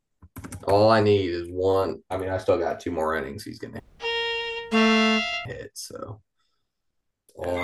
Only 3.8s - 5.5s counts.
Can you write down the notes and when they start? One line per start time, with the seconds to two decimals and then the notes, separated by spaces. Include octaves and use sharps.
4.01 A#4
4.72 A3 E5 F5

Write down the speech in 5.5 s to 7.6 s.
hit. So all